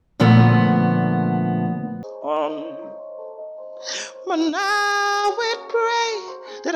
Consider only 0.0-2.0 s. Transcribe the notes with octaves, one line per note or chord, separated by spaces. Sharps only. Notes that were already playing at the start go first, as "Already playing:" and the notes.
A#2 D3 F3 A3 B3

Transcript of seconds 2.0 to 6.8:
on. But now we pray that